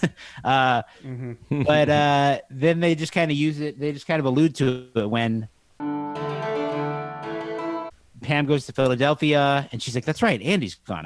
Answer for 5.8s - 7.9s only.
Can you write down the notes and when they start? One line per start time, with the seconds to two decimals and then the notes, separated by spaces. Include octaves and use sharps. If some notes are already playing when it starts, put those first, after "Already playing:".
Already playing: G2 D3 D4
6.15 E2 D3 A3
6.29 G3
6.42 A3
6.55 D4
6.69 E2 D3 A3
7.23 A2 E3 A3
7.41 A3
7.58 E4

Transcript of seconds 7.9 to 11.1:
Pam goes to Philadelphia, and she's like, "That's right, Andy's gone.